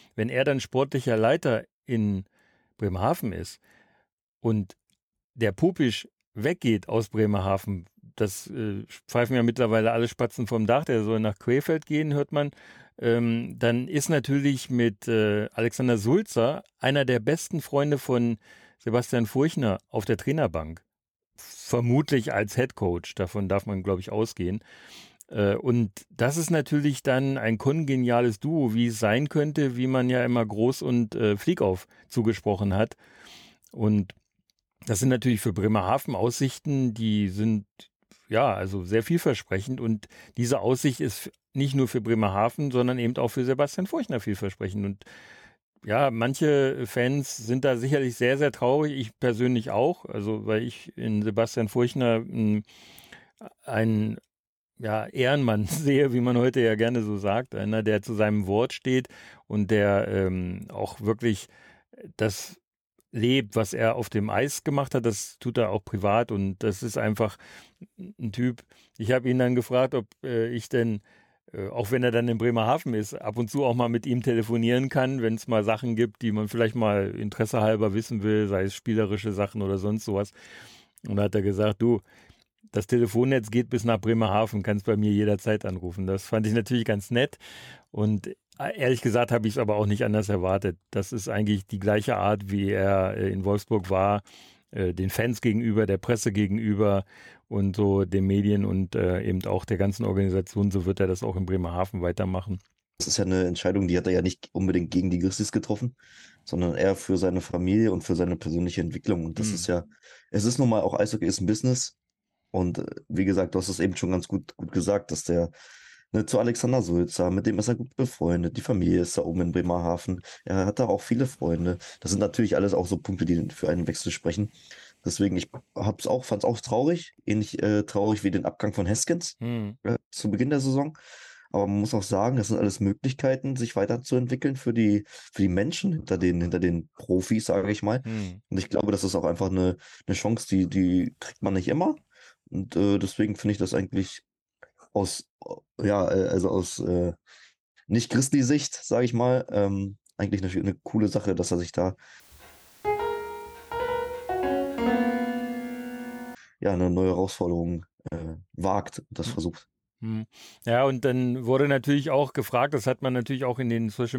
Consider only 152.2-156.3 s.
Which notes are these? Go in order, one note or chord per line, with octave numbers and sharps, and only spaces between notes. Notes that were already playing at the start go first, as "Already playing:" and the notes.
G#4
A#4
A#4
B4
A#4
F#4
C#4
A#3
B3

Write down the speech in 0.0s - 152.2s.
wenn er dann sportlicher Leiter in Bremerhaven ist und der Pupisch weggeht aus Bremerhaven, das äh, pfeifen ja mittlerweile alle Spatzen vom Dach, der soll nach Krefeld gehen, hört man, ähm, dann ist natürlich mit äh, Alexander Sulzer einer der besten Freunde von Sebastian Furchner auf der Trainerbank. Vermutlich als Head Coach, davon darf man, glaube ich, ausgehen. Äh, und das ist natürlich dann ein kongeniales Duo, wie es sein könnte, wie man ja immer Groß und äh, Fliegauf zugesprochen hat. Und das sind natürlich für Bremerhaven Aussichten, die sind ja also sehr vielversprechend. Und diese Aussicht ist nicht nur für Bremerhaven, sondern eben auch für Sebastian Furchner vielversprechend. Und ja, manche Fans sind da sicherlich sehr, sehr traurig. Ich persönlich auch. Also, weil ich in Sebastian Furchner hm, einen ja, Ehrenmann sehe, wie man heute ja gerne so sagt, einer, der zu seinem Wort steht und der ähm, auch wirklich das lebt, was er auf dem Eis gemacht hat, das tut er auch privat und das ist einfach ein Typ. Ich habe ihn dann gefragt, ob äh, ich denn, äh, auch wenn er dann in Bremerhaven ist, ab und zu auch mal mit ihm telefonieren kann, wenn es mal Sachen gibt, die man vielleicht mal Interesse halber wissen will, sei es spielerische Sachen oder sonst sowas. Und da hat er gesagt, du, das Telefonnetz geht bis nach Bremerhaven, kannst bei mir jederzeit anrufen. Das fand ich natürlich ganz nett und äh, ehrlich gesagt habe ich es aber auch nicht anders erwartet. Das ist eigentlich die gleiche Art, wie er äh, in Wolfsburg war, äh, den Fans gegenüber, der Presse gegenüber und so den Medien und eben auch der ganzen Organisation. So wird er das auch in Bremerhaven weitermachen. Das ist ja eine Entscheidung, die hat er ja nicht unbedingt gegen die Grizzlies getroffen, sondern eher für seine Familie und für seine persönliche Entwicklung. Und das mhm. ist ja, es ist nun mal auch Eishockey ist ein Business und äh, wie gesagt, du hast es eben schon ganz gut, gut gesagt, dass der ne, zu Alexander Sulzer, mit dem ist er gut befreundet, die Familie ist da oben in Bremerhaven, er hat da auch viele Freunde. Das sind natürlich alles auch so Punkte, die für einen Wechsel sprechen. Deswegen, ich hab's auch, fand's auch traurig, ähnlich äh, traurig wie den Abgang von Haskins hm. äh, zu Beginn der Saison. Aber man muss auch sagen, das sind alles Möglichkeiten, sich weiterzuentwickeln für die, für die Menschen hinter den, hinter den Profis, sage ich mal. Hm. Und ich glaube, das ist auch einfach eine, eine Chance, die, die kriegt man nicht immer. Und äh, deswegen finde ich das eigentlich aus, ja, äh, also aus äh, nicht Christi-Sicht, sage ich mal, ähm, eigentlich eine, eine coole Sache, dass er sich da